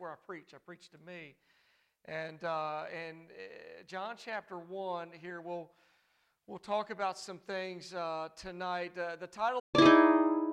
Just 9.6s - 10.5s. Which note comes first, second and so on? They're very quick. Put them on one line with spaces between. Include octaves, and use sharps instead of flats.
D5 E4 G#4 D#4